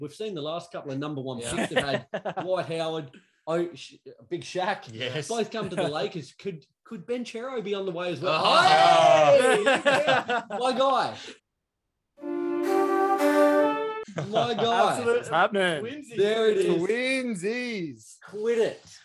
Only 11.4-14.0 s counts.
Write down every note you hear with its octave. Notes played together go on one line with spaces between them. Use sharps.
D4 F4
G4
D4 G4
A4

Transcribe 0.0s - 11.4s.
We've seen the last couple of number one Yeah. picks have had Dwight Howard, oh, Sh- Big Shaq. Yes. Both come to the Lakers. Could could Banchero be on the way as well? Oh. Hey! my guy,